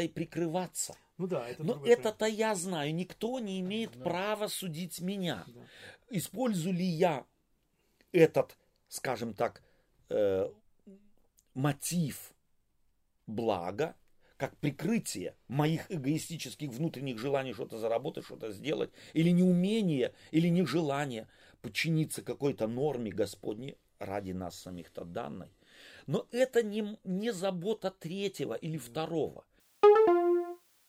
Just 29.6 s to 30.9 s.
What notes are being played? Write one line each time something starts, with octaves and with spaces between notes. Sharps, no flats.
G#4
A4
F4